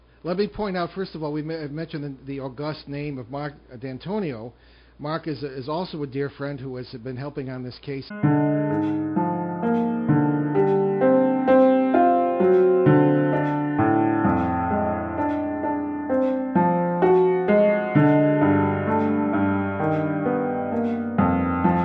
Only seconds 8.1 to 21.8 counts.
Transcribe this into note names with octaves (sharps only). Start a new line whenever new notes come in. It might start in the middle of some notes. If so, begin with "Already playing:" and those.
Already playing: G#3
D3
G#2
F3
A#3
D3
G3
C4
C4
F4
F#3
D3
D4
A2
F2
G#3
D4
D4
C4
F3
F#4
G#3
D3
G2
A3
G2
D#3
B3
A#3
F2
F3